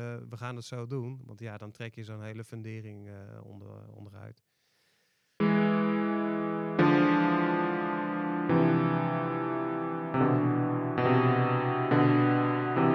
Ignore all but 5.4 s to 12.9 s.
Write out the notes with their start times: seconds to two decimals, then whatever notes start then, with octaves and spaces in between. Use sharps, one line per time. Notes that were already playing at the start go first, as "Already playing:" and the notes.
Already playing: E3 G#3
6.79 D3 F3
8.49 C3 E3
10.14 C3
10.20 B2 D3
10.98 B2
11.05 C3
11.91 B2 D3
12.76 C3 E3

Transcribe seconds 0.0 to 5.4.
we gaan het zo doen. Want ja, dan trek je zo'n hele fundering onder, onderuit.